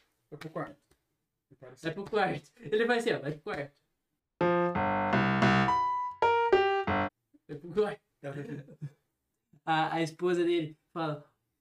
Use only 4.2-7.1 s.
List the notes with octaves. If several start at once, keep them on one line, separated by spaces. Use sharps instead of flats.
F3
G1
C2
C2
B5
A#4
G4
G1